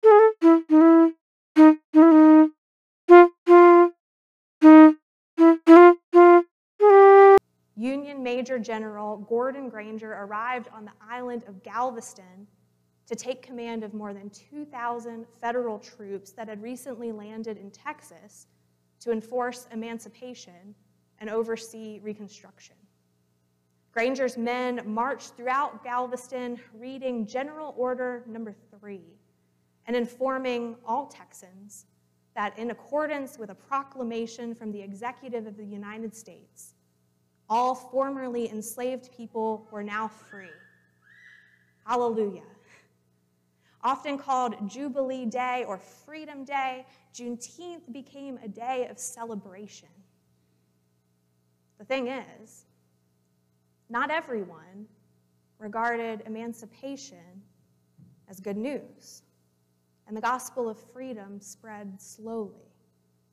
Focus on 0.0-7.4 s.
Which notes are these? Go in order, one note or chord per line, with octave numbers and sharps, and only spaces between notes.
A4
G#4
A4
E4
D#4
E4
D#4
D#4
E4
D#4
F4
F4
D#4
E4
E4
F4
F4
G#4
G4